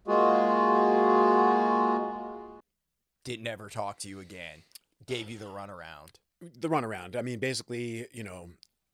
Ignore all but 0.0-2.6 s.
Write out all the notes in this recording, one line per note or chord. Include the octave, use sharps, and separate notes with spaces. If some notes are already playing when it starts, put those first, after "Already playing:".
G#3 A#3 F4 F#4 G#4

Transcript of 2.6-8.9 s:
didn't ever talk to you again? Gave you the runaround. the runaround. I mean, basically, you know,